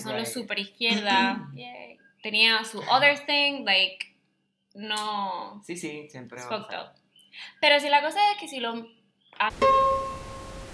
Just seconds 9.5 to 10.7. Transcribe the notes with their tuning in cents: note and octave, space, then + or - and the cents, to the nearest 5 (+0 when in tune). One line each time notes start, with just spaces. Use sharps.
C5 +45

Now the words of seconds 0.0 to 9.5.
son los Right. super izquierda, tenía su other thing, like, no, Sí, sí, siempre va a. Pero si la cosa es que si lo, a